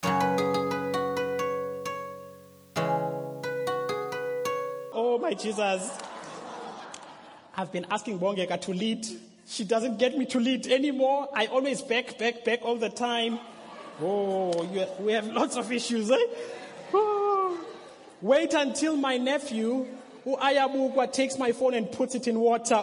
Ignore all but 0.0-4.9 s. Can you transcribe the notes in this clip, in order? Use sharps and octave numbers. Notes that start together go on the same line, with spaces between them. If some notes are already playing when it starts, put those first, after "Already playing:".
F#2 C#3 F#3 C#5
B4
G#4
G#4
B4
F#4
B4
C#5
C#5
C#3 E3 G#3 C#4
B4
F#4
G#4
B4
C#5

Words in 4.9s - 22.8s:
Oh my Jesus. I've been asking Bongeka to lead. She doesn't get me to lead anymore. I always back, back, back all the time. Oh, we have lots of issues, eh? Oh. Wait until my nephew, who Ayabukwa, takes my phone and puts it in water.